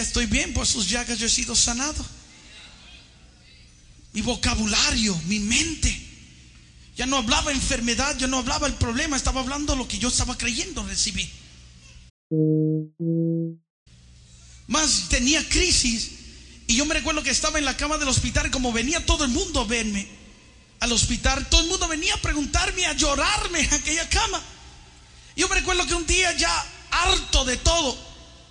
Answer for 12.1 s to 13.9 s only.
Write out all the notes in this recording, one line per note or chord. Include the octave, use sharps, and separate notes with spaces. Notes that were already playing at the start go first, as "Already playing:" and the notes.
D#3
E3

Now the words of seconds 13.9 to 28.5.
Más tenía crisis. Y yo me recuerdo que estaba en la cama del hospital, como venía todo el mundo a verme al hospital, todo el mundo venía a preguntarme, a llorarme en aquella cama. Yo me recuerdo que un día ya harto de todo,